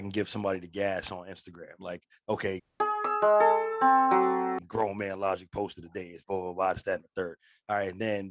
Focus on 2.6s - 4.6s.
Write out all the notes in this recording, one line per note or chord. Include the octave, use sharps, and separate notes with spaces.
G#4
E6
G#3
A4
C4
F#3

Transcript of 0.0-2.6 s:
can give somebody the gas on Instagram. Like, okay,